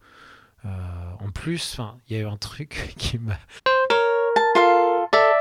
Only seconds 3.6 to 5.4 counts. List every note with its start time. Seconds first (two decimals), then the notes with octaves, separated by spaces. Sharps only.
3.66 C5
3.90 A#4 C#5
4.36 A5
4.55 F4 A4 F5
5.13 A4 D5 E5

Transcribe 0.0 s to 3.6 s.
euh, en plus, enfin, il y a eu un truc qui m'a.